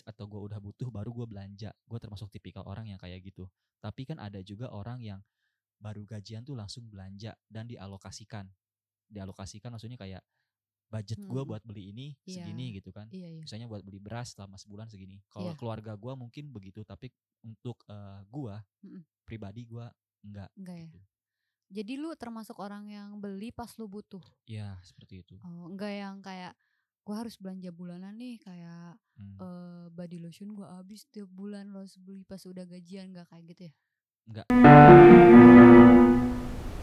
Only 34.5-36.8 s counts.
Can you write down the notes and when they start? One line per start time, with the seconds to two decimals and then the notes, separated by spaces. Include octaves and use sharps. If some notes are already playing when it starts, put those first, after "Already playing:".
Already playing: B3
34.64 D3
34.87 F3 A#3
35.11 F3
35.33 A#2 B3
35.57 A#2